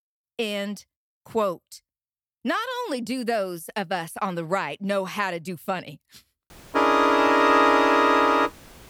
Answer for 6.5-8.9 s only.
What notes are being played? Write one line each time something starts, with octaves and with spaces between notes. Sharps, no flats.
C#4 D4 E4 G#4 A#4 D#5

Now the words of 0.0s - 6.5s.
End quote. Not only do those of us on the right know how to do funny,